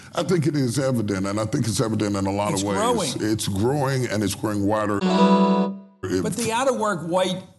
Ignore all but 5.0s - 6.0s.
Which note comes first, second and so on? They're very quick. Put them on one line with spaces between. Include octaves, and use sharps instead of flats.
F#3 D3 E4 G3 B3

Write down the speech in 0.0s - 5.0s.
I think it is evident, and I think it's evident in a lot it's of ways. Growing. It's growing and it's growing wider.